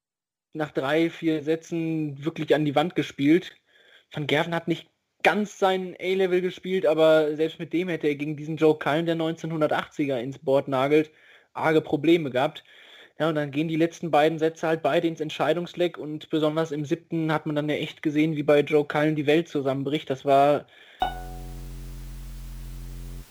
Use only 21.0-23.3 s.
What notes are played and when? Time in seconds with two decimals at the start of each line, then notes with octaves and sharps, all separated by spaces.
21.02 F1 F#5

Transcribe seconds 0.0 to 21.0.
nach drei, vier Sätzen wirklich an die Wand gespielt. Van Gerven hat nicht ganz sein A-Level gespielt, aber selbst mit dem hätte er gegen diesen Joe Cullen, der 1980er ins Board nagelt, arge Probleme gehabt. Ja, und dann gehen die letzten beiden Sätze halt beide ins Entscheidungsleck und besonders im siebten hat man dann ja echt gesehen, wie bei Joe Cullen die Welt zusammenbricht. Das war